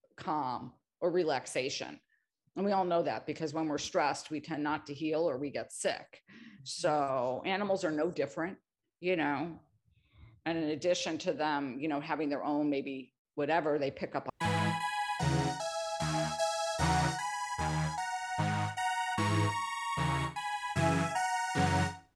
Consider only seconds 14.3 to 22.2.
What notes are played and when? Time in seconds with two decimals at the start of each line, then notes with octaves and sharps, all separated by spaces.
14.40 G#2 E3 G#5 B5
14.80 G#5 B5
15.19 D#2 C#3 E3 F#5 A#5
15.60 E5 G#5
16.00 D#2 D#3 E5 G#5
16.38 E5 G#5
16.78 D#2 C#3 E3 F#5 A#5
17.18 G#5 B5
17.58 D#2 D#3 G#5 B5
17.98 F#5 A#5
18.38 G#2 D#3
18.77 F#5 A#5
19.17 G#2 E3 A#5 C#6
19.97 D#2 C#3 E3
20.36 G#5 B5
20.76 F#2 C#3 E3 E5 G#5
21.15 F#5 A#5
21.55 F#2 C#3 E3